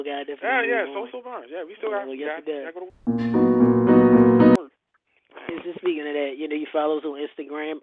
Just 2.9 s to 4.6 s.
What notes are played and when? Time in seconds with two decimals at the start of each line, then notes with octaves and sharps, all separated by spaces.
3.07 A#2
3.33 F#3 B3 D#4 F#4
3.60 A#2
3.87 F#3 B3 D#4 F#4
4.13 A#2
4.39 F#3 B3 D#4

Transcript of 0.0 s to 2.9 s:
got different. Yeah, yeah, social burns. Yeah, we still got, Oh, yes, got, it does. got to go to